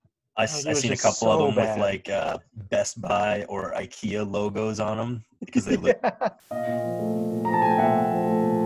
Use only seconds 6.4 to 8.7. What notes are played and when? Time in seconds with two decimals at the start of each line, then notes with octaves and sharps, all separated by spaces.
6.51 A#2 D#5 F5
6.67 A#2
6.84 F3
6.99 A3
7.15 A#2
7.31 A#2
7.45 F3 A#5
7.53 A5
7.62 A3 G#5
7.70 G5
7.78 A#2 E5 F#5
7.95 A#2
8.10 F3
8.26 A3
8.42 A#2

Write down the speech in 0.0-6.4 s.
I, I seen a just couple of them bad. with like uh, Best Buy or IKEA logos on them because they look, Yeah.